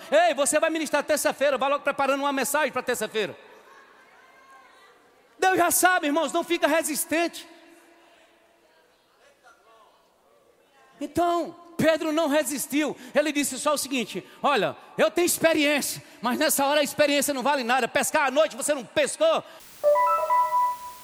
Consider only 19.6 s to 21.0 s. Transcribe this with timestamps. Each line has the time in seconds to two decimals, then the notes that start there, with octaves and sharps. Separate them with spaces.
19.84 D5
19.95 B5
20.07 E6
20.18 D#5
20.30 B5